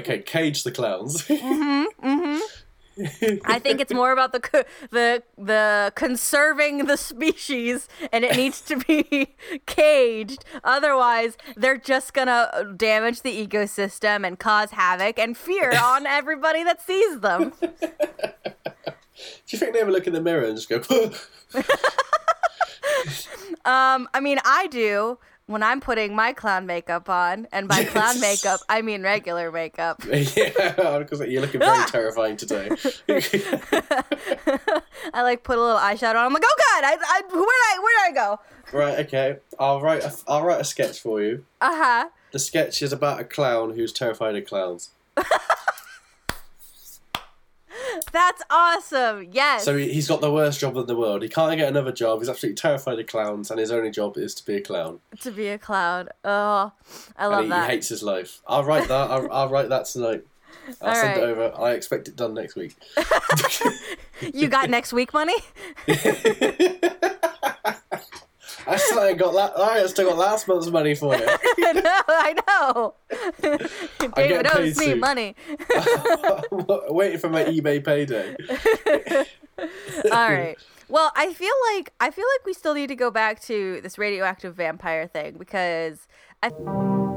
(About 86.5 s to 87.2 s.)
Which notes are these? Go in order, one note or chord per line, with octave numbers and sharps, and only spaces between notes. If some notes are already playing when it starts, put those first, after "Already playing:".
Already playing: D#3
F2
G3
C3
G3